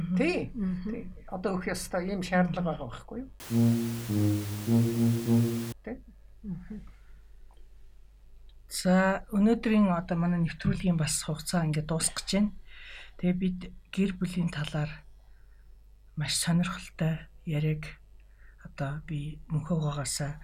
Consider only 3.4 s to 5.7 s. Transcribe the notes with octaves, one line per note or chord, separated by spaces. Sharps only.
A#2
G#2
A#2
A#2
A#2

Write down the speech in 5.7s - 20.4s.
Тий. За өнөөдрийн одоо манай нэвтрүүлгийн бас хугацаа ингээд дуусгаж байна. Тэгээ бид гэр бүлийн талаар маш сонирхолтой яриаг одоо би мөнхөгөөс